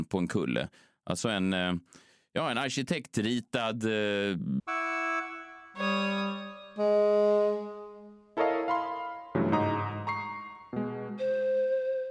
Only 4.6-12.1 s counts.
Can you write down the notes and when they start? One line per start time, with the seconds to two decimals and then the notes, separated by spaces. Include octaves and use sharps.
4.68 E4 F#5 C#6 D6 E6
5.77 G3 C#5 D#6
6.78 G#3
8.37 E4 A4 A#4 C#5 D#5 F5
8.68 F5 B5 C6
9.35 G2 C#3 E3 F#3 A3
9.52 G#2 D#4 A#5 D#6
10.07 A#5 C#6 C7
10.73 B2 G#3
11.19 C5